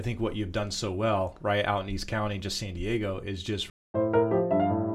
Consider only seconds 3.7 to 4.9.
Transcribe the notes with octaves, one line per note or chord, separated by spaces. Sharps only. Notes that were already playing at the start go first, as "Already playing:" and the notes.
A2 C5
A2 A#4
F3 G4
G2 E5
F5
A2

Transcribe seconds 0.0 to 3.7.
think what you've done so well, right, out in East County, just San Diego, is just